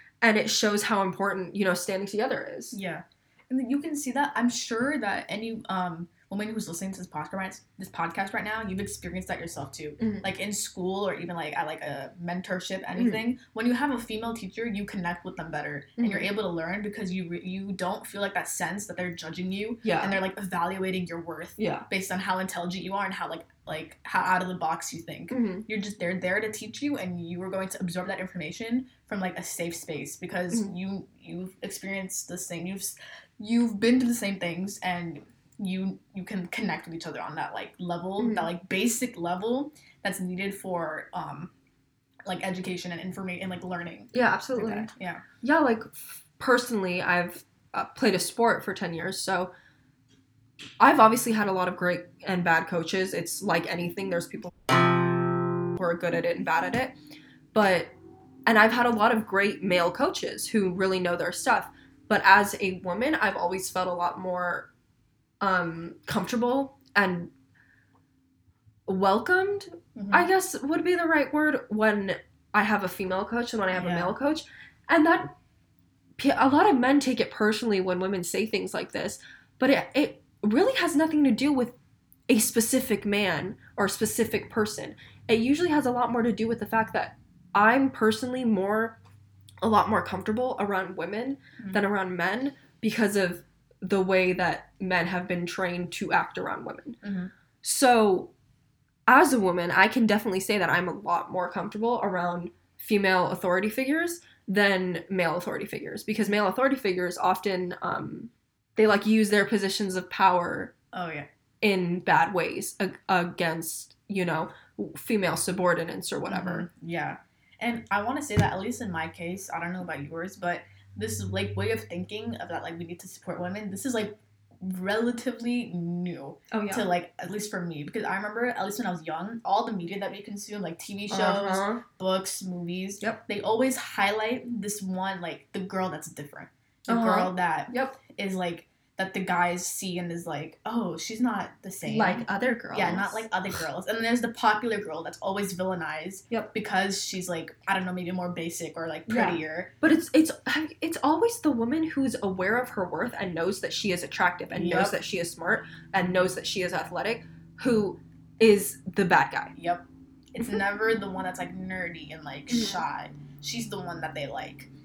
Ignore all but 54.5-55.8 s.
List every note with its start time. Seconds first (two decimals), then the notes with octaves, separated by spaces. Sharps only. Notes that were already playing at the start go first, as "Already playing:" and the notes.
54.69 C3 E3 F3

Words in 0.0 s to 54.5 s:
and it shows how important, you know, standing together is. Yeah, and you can see that. I'm sure that any um woman who's listening to this podcast, this podcast right now, you've experienced that yourself too. Mhm. Like in school or even like at like a mentorship, Mm-hmm. anything. When you have a female teacher, you connect with them better, and Mhm. you're able to learn because you re- you don't feel like that sense that they're judging you Yeah. and they're like evaluating your worth yeah. based on how intelligent you are and how like like how out of the box you think. Mhm. You're just they're there to teach you, and you are going to absorb that information from like a safe space because Mhm. you you've experienced the same you've you've been to the same things and you you can connect with each other on that like level Mhm. that like basic level that's needed for um like education and information and like learning Yeah, absolutely. yeah yeah like personally i've uh, played a sport for 10 years so i've obviously had a lot of great and bad coaches it's like anything there's people